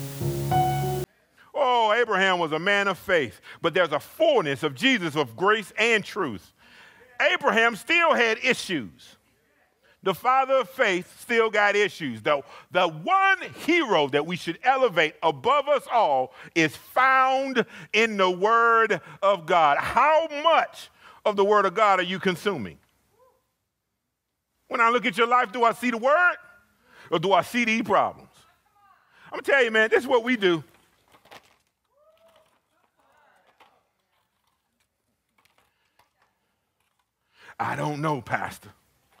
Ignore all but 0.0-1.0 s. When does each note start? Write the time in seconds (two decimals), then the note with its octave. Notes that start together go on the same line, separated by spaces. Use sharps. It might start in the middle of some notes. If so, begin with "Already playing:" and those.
Already playing: C#3
0.21 C#2
0.51 C#2 F#5
0.82 F#3